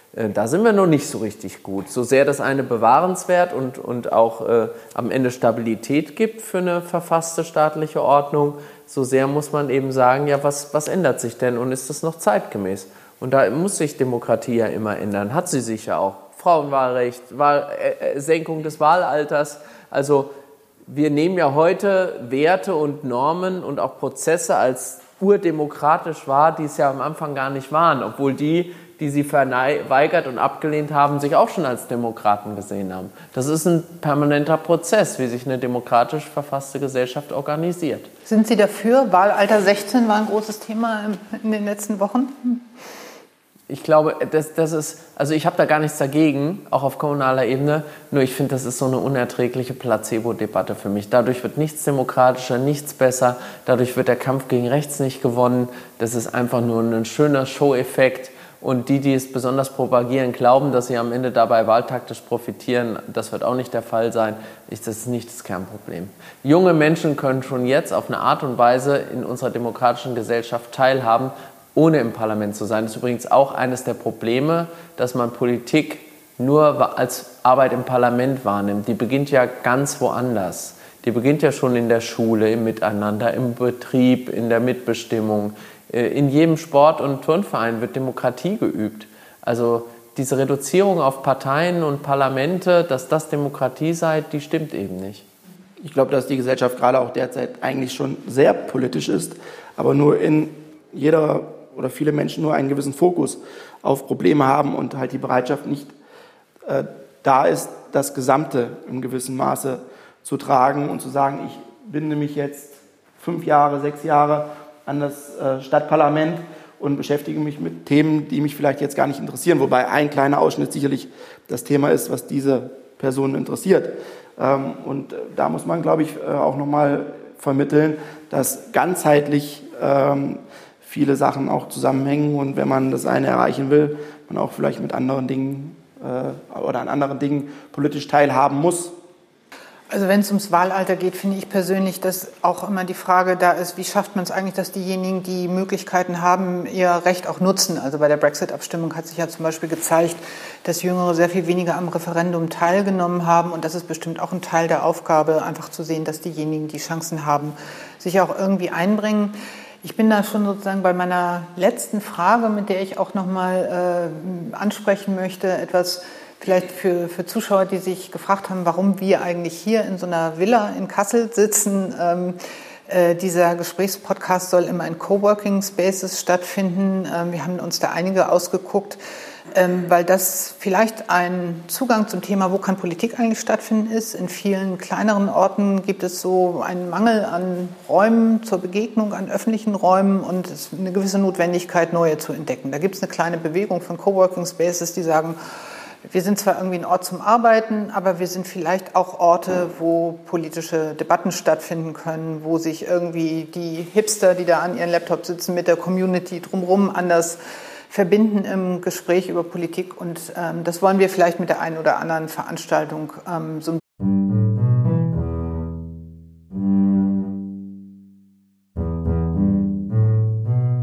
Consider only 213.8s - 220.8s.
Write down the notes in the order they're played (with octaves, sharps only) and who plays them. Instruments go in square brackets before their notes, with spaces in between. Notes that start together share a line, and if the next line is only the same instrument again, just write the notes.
[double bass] G2
A2
B2
E3
E2
G2
E2
E2
G2
A2
B2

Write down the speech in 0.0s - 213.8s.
Äh, da sind wir noch nicht so richtig gut. So sehr das eine bewahrenswert und, und auch äh, am Ende Stabilität gibt für eine verfasste staatliche Ordnung, so sehr muss man eben sagen, ja, was, was ändert sich denn und ist das noch zeitgemäß? Und da muss sich Demokratie ja immer ändern. Hat sie sich ja auch. Frauenwahlrecht, Wahl, äh, äh, Senkung des Wahlalters. Also wir nehmen ja heute Werte und Normen und auch Prozesse als urdemokratisch wahr, die es ja am Anfang gar nicht waren, obwohl die, die sie verweigert und abgelehnt haben, sich auch schon als Demokraten gesehen haben. Das ist ein permanenter Prozess, wie sich eine demokratisch verfasste Gesellschaft organisiert. Sind Sie dafür? Wahlalter 16 war ein großes Thema in den letzten Wochen ich glaube, das, das ist, also ich habe da gar nichts dagegen, auch auf kommunaler Ebene, nur ich finde, das ist so eine unerträgliche Placebo-Debatte für mich. Dadurch wird nichts demokratischer, nichts besser, dadurch wird der Kampf gegen rechts nicht gewonnen, das ist einfach nur ein schöner Show-Effekt und die, die es besonders propagieren, glauben, dass sie am Ende dabei wahltaktisch profitieren, das wird auch nicht der Fall sein, das ist nicht das Kernproblem. Junge Menschen können schon jetzt auf eine Art und Weise in unserer demokratischen Gesellschaft teilhaben, ohne im Parlament zu sein. Das ist übrigens auch eines der Probleme, dass man Politik nur als Arbeit im Parlament wahrnimmt. Die beginnt ja ganz woanders. Die beginnt ja schon in der Schule, im Miteinander, im Betrieb, in der Mitbestimmung. Äh, in jedem Sport- und Turnverein wird Demokratie geübt. Also diese Reduzierung auf Parteien und Parlamente, dass das Demokratie sei, die stimmt eben nicht. Ich glaube, dass die Gesellschaft gerade auch derzeit eigentlich schon sehr politisch ist, aber nur in jeder oder viele Menschen nur einen gewissen Fokus auf Probleme haben und halt die Bereitschaft nicht äh, da ist, das Gesamte im gewissen Maße zu tragen und zu sagen, ich binde mich jetzt fünf Jahre, sechs Jahre an das äh, Stadtparlament und beschäftige mich mit Themen, die mich vielleicht jetzt gar nicht interessieren, wobei ein kleiner Ausschnitt sicherlich das Thema ist, was diese Personen interessiert. Ähm, und äh, da muss man, glaube ich, äh, auch nochmal vermitteln, dass ganzheitlich ähm, viele Sachen auch zusammenhängen und wenn man das eine erreichen will, man auch vielleicht mit anderen Dingen oder an anderen Dingen politisch teilhaben muss. Also wenn es ums Wahlalter geht, finde ich persönlich, dass auch immer die Frage da ist, wie schafft man es eigentlich, dass diejenigen, die Möglichkeiten haben, ihr Recht auch nutzen. Also bei der Brexit-Abstimmung hat sich ja zum Beispiel gezeigt, dass Jüngere sehr viel weniger am Referendum teilgenommen haben. Und das ist bestimmt auch ein Teil der Aufgabe, einfach zu sehen, dass diejenigen, die Chancen haben, sich auch irgendwie einbringen. Ich bin da schon sozusagen bei meiner letzten Frage, mit der ich auch nochmal äh, ansprechen möchte, etwas vielleicht für, für Zuschauer, die sich gefragt haben, warum wir eigentlich hier in so einer Villa in Kassel sitzen. Ähm, äh, dieser Gesprächspodcast soll immer in Coworking Spaces stattfinden. Ähm, wir haben uns da einige ausgeguckt. Ähm, weil das vielleicht ein Zugang zum Thema, wo kann Politik eigentlich stattfinden, ist. In vielen kleineren Orten gibt es so einen Mangel an Räumen zur Begegnung, an öffentlichen Räumen und eine gewisse Notwendigkeit, neue zu entdecken. Da gibt es eine kleine Bewegung von Coworking Spaces, die sagen, wir sind zwar irgendwie ein Ort zum Arbeiten, aber wir sind vielleicht auch Orte, wo politische Debatten stattfinden können, wo sich irgendwie die Hipster, die da an ihren Laptop sitzen, mit der Community drumherum anders verbinden im Gespräch über Politik. Und ähm, das wollen wir vielleicht mit der einen oder anderen Veranstaltung ähm, so ein